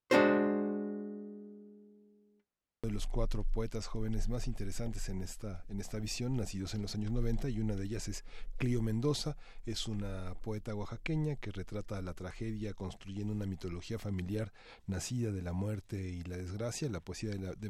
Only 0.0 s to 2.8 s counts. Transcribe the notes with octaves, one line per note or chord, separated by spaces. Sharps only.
G#3 D4 F#4 C5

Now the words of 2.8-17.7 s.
de los cuatro poetas jóvenes más interesantes en esta, en esta visión, nacidos en los años 90, y una de ellas es Clio Mendoza, es una poeta oaxaqueña que retrata la tragedia construyendo una mitología familiar nacida de la muerte y la desgracia. La poesía de, de